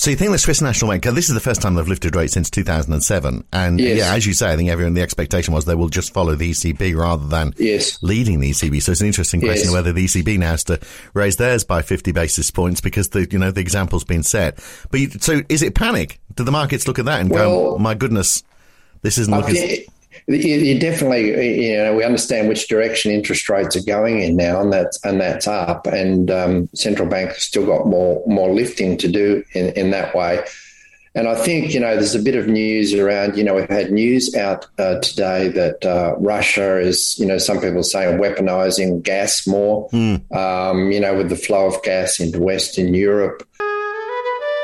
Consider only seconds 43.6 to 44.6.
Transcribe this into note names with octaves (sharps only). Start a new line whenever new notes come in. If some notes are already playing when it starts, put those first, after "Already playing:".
Already playing: G#4
A4
B4
B4
D5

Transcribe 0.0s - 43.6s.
So you think the Swiss National Bank, this is the first time they've lifted rates since 2007. And yes. yeah, as you say, I think everyone, the expectation was they will just follow the ECB rather than yes. leading the ECB. So it's an interesting question yes. whether the ECB now has to raise theirs by 50 basis points because the, you know, the example's been set. But you, so is it panic? Do the markets look at that and well, go, my goodness, this isn't looking you definitely, you know, we understand which direction interest rates are going in now, and that's and that's up. And um, central banks still got more more lifting to do in, in that way. And I think you know there's a bit of news around. You know, we've had news out uh, today that uh, Russia is, you know, some people saying weaponizing gas more. Mm. Um, you know, with the flow of gas into Western Europe.